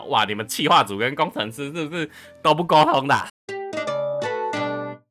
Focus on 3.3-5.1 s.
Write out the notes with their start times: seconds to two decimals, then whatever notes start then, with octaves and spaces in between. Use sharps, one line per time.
3.49 G4
3.73 D4 D#4
3.87 C#3 D5
4.22 F#4 A4 B4
4.53 B2 G3 D4